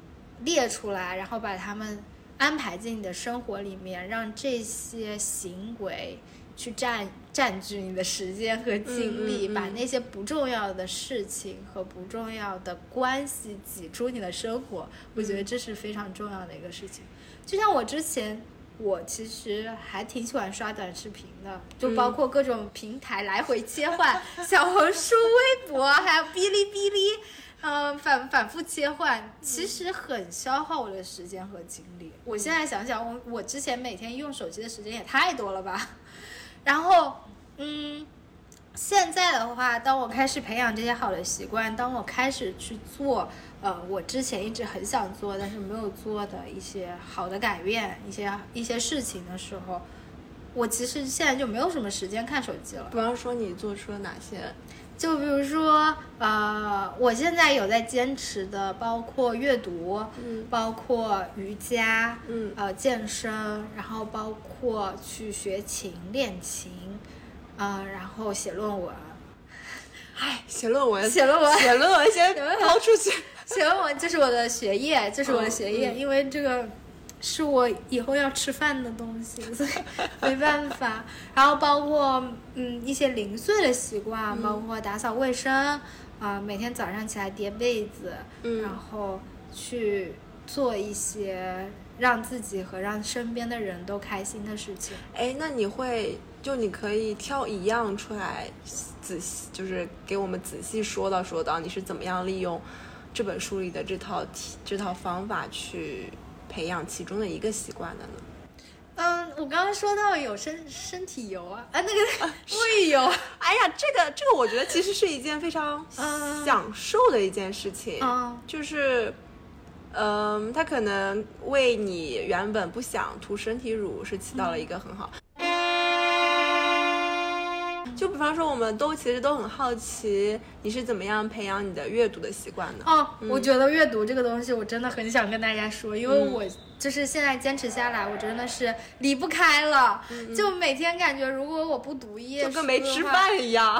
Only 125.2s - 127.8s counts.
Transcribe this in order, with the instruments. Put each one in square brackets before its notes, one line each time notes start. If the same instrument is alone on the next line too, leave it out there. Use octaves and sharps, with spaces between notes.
[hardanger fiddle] D4 [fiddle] F4